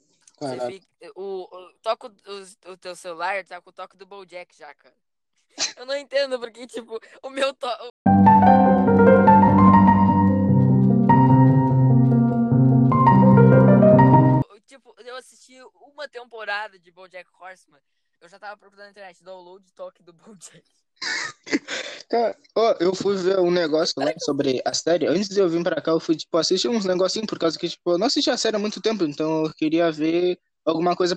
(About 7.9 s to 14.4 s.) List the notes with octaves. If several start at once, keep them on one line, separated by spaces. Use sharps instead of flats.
G2 G5
G2 A5
F#5
C4 G5
F#3 C5
G2 A#4
A#4
F#3 C5
G2 A5
A#5
G2
C6
G2
A#5
G2 A#5
G2
C4
C3
G3
A#3
C3 A#5
C3
C3
C3
A#3
A#3
A#3
C3
A#3
C3 C6
A#5
G3
C5
C3 A#4
G3 C5
D5
A#3
D#5
C3
A#5
D#3 A#5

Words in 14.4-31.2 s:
Tipo, eu assisti uma temporada de Bojack Horseman, eu já tava procurando na internet, download toque do Bojack. Cara, ó, eu fui ver um negócio lá sobre a série. Antes de eu vir pra cá, eu fui, tipo, assistir uns negocinhos, por causa que, tipo, eu não assisti a série há muito tempo, então eu queria ver alguma coisa